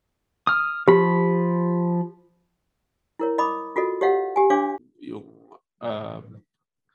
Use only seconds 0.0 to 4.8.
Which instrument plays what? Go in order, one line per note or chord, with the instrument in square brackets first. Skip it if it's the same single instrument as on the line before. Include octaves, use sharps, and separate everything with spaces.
[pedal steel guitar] D#6 F6
[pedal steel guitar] F3 B5 [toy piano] G4
[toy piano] E4 A#4 C#5
D#5 B5 D6 D#6
F4 F#4 A4 D#5
G4 C#5 D#5 F5 F#5
G4 G#5
D4 C#5 F5 G#5 D6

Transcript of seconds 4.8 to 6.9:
yung um,